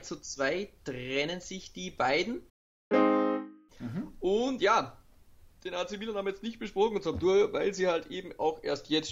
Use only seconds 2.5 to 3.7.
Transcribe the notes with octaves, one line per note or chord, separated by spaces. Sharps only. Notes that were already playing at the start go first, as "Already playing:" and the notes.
G#3 C4 D#4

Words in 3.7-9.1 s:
Mhm. Und ja, den AC Milan haben wir jetzt nicht besprochen, weil sie halt eben auch erst jetzt